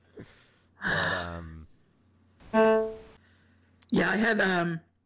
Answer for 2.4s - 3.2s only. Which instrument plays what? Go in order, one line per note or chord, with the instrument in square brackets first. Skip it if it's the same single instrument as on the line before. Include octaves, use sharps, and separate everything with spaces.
[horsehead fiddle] A3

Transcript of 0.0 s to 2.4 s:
but um,